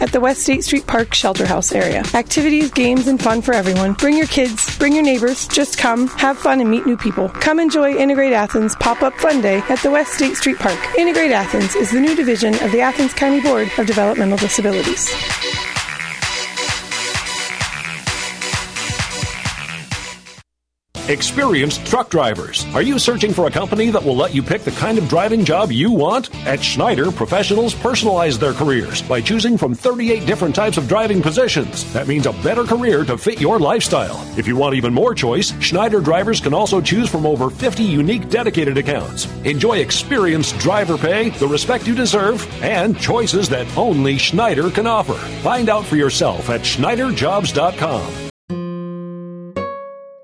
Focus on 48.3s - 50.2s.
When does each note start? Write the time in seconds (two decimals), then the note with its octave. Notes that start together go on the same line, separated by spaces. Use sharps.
48.50 F3
49.56 C#5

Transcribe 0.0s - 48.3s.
at the West State Street Park Shelter House area. Activities, games, and fun for everyone. Bring your kids, bring your neighbors, just come, have fun, and meet new people. Come enjoy Integrate Athens pop-up fun day at the West State Street Park. Integrate Athens is the new division of the Athens County Board of Developmental Disabilities. Experienced truck drivers. Are you searching for a company that will let you pick the kind of driving job you want? At Schneider, professionals personalize their careers by choosing from 38 different types of driving positions. That means a better career to fit your lifestyle. If you want even more choice, Schneider drivers can also choose from over 50 unique dedicated accounts. Enjoy experienced driver pay, the respect you deserve, and choices that only Schneider can offer. Find out for yourself at schneiderjobs.com.